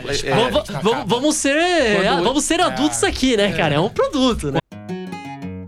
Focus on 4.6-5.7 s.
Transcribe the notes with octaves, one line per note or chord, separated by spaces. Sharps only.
G#2
F#3 F#4
C#4
G#4
C#3
F#2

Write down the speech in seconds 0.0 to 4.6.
Tipo, é, vamos, é, vamos- vamos ser, Quando- vamos ser adultos aqui, né, cara? É um produto, né?